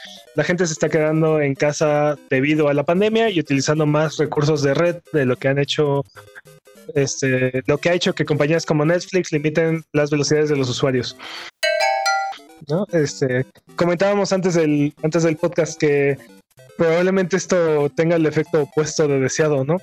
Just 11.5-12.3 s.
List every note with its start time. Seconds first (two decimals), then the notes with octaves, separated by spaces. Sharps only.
11.63 D#5 E5 G6 C#7 E7 F#7
11.80 E5 G5 A5 G#6 C#7
12.06 G5 F6 B6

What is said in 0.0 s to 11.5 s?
La gente se está quedando en casa debido a la pandemia y utilizando más recursos de red de lo que han hecho, este, lo que ha hecho que compañías como Netflix limiten las velocidades de los usuarios.